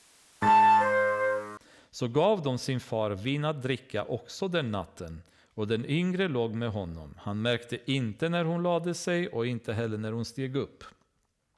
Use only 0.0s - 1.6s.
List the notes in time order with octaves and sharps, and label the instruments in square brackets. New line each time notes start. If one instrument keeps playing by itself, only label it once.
[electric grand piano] G#2 A6 [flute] A5
[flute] C5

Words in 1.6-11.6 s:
Så gav de sin far vin att dricka också den natten, och den yngre låg med honom. Han märkte inte när hon lade sig och inte heller när hon steg upp.